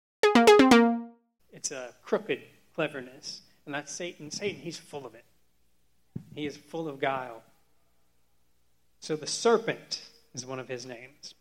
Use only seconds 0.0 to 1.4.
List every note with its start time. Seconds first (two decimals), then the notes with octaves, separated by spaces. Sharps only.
0.23 G#4
0.35 A#3
0.47 G#4
0.59 C4
0.71 A#3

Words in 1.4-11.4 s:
It's a crooked cleverness. And that's Satan. Satan, he's full of it. He is full of guile. So the serpent is one of his names.